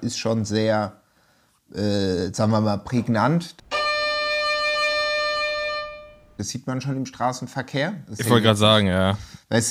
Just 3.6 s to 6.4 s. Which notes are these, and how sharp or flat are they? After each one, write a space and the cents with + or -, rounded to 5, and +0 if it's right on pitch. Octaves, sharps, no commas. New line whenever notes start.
D5 +35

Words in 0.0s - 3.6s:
ist schon sehr, äh, sagen wir mal, prägnant.